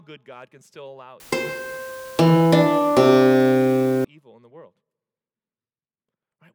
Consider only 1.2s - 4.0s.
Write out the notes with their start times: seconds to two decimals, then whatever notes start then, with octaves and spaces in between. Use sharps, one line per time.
1.32 C5
2.19 E3
2.52 D4
2.97 C3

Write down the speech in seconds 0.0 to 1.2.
a good God can still allow